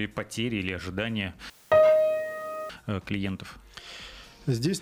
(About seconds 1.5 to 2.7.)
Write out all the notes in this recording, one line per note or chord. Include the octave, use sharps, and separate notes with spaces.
D#5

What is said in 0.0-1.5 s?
потери или ожидания